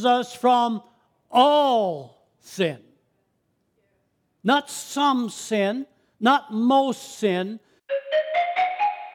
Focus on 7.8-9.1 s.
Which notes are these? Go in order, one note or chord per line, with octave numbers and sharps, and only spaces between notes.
C#5
D#5
F5
F#5
G#5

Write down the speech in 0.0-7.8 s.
us from all sin. Not some sin, not most sin,